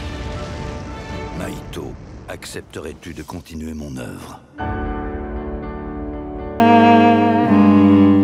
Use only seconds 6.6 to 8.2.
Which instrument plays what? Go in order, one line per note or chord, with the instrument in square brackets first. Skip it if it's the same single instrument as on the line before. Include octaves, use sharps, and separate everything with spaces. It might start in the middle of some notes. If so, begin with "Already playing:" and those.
Already playing: [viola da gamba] G#2 [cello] A#3
[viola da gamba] G2 [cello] G#3